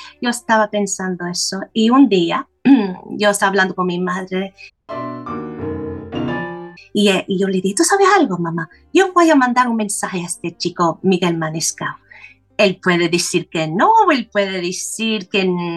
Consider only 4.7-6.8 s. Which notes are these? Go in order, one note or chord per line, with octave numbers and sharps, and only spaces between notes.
B2 D4 D5 E5 C6
D#2 D4 F#4 D6
F1 F#2 D#3
B1 E2 C#3 D#4 F4 F7
F3 D5 G#5 B5 A6 F7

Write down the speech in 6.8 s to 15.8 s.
y, y, yo le dije, ¿tú sabes algo, mamá? Yo voy a mandar un mensaje a este chico, Miguel Manescao. Él puede decir que no, él puede decir que